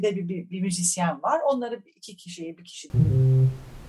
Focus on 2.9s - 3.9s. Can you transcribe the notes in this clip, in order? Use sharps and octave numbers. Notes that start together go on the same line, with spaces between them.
B2
D#3
G#2
C3